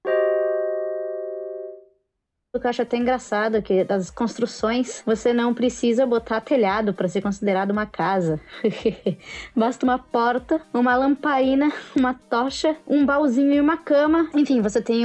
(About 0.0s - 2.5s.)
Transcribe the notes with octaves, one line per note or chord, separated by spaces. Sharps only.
F#4 G4 C5 D#5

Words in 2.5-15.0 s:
o que eu acho até engraçado, é que das construções você não precisa botar telhado para ser considerado uma casa. Basta uma porta, uma lamparina, uma tocha, um baúzinho e uma cama. Enfim, você tem